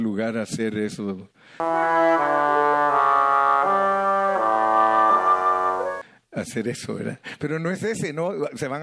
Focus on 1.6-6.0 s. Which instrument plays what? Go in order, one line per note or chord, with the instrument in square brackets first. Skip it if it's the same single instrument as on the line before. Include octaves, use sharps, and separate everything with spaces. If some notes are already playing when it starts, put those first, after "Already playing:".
Already playing: [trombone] E3
[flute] F#4
E4
[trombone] D3 [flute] F#4
[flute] G4
A4
D5
[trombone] C#3
[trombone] G3 [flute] D5
[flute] C#5
[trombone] A2 [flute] D5
[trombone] F#2
[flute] B4
C#5